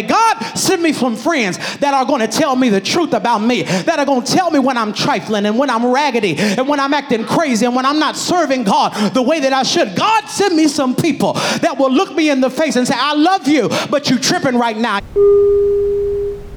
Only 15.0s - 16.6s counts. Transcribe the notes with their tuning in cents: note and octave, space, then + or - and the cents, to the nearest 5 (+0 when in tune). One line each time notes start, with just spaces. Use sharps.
G#4 -45